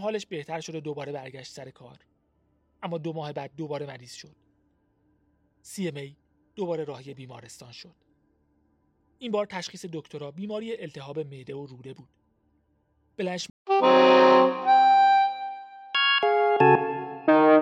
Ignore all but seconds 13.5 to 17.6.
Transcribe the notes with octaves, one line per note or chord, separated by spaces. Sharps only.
G4
F#3 C4 D#4
G5
C#6 F6 G#6
G#4 F5
C#3 F#4 A4 G#5 A5
D#3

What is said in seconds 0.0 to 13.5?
حالش بهتر شد و دوباره برگشت سر کار. اما دو ماه بعد دوباره مریض شد. سی ام ای دوباره راهی بیمارستان شد. این بار تشخیص دکترا بیماری التهاب معده و روده بود. بلنش